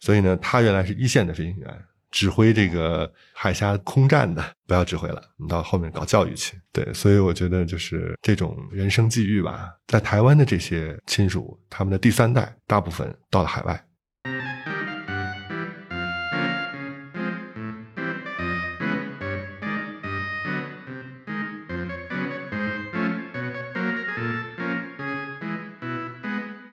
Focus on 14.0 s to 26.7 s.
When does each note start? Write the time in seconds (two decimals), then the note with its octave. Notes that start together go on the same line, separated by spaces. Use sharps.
14.25 C3 A#5
14.40 A5
14.45 G#5
14.66 D#3 G5
14.70 G3
14.87 F5
15.08 G2 F#5
15.50 E3 G3
15.90 F2 F5
16.32 D3 F3 A#3 C#4
16.74 C#3
17.14 F3 G#3 C4
17.56 A2
17.97 E3 G3 C4
18.26 D5
18.39 F2 D#5
18.80 C#3 E3 G#3 B3
19.21 G2 C#5
19.62 D#3 G#3 D5
20.03 G2 D#5
20.45 D3 F#3 B3
20.87 C3
21.27 D#3 G#3
21.69 F2 C5
21.89 C#5
22.10 C#3 F#3 B3 D5
22.31 C#5
22.52 G#2 C5
22.93 F3 A3 C#4
23.34 B2 C#5
23.55 C#5
23.75 F#3 A#3 C5
23.96 A#4
24.08 G#4
24.17 A#2 A4
24.58 F3 A#3 C#4
24.99 C#3 G#4
25.41 E3 G#3
25.82 B2 E4
26.23 G#3 B3